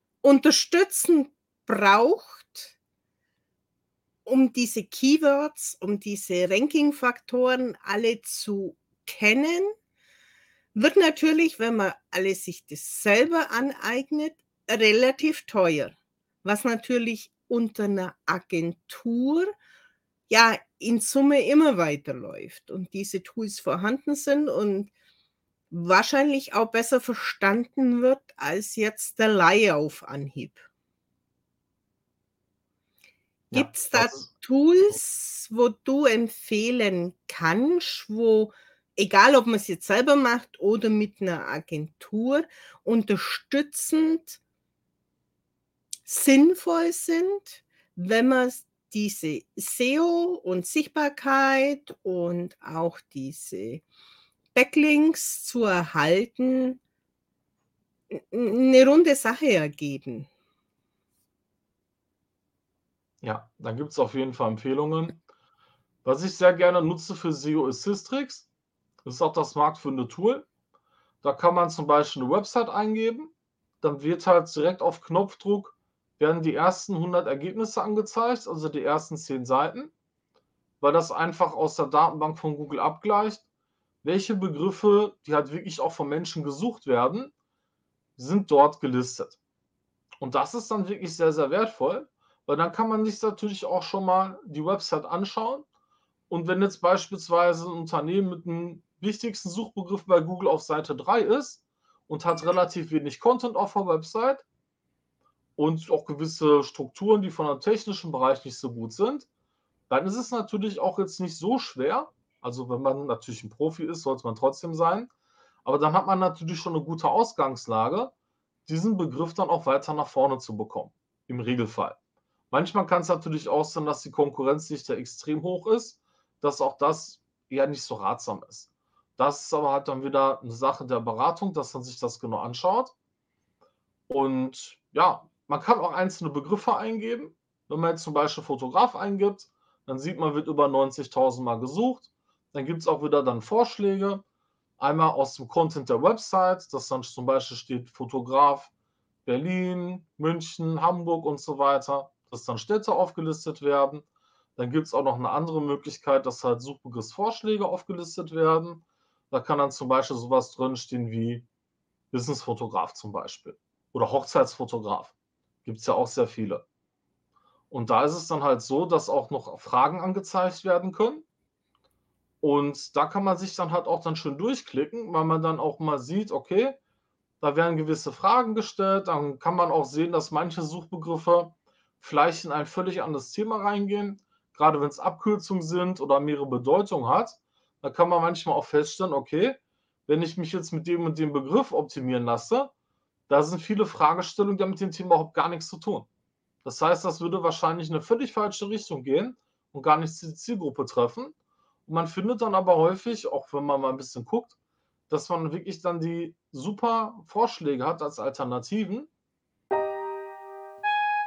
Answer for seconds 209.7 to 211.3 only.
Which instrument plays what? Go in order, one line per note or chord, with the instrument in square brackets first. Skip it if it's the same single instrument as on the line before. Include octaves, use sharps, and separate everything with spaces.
[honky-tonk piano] G4 D#5 A#5
[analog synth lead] G#5